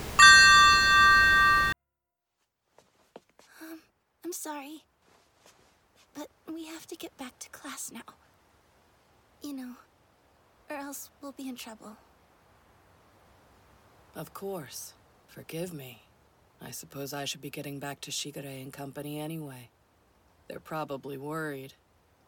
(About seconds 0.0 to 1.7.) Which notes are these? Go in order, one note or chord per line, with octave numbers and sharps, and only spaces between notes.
D6 G6 A#6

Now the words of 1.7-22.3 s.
Sorry. But we have to get back to class now. You know, or else we'll be in trouble. Of course. Forgive me. I suppose I should be getting back to Shigure and company anyway. They're probably worried.